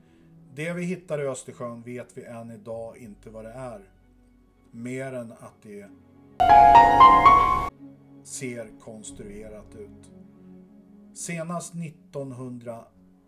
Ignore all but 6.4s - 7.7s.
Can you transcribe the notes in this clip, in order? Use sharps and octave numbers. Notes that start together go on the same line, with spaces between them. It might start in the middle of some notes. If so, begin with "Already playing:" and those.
Already playing: F5 F#5
G#5
A#5
C6
C#6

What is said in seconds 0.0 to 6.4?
Det vi hittar i Östersjön vet vi än idag inte vad det är. Mer än att det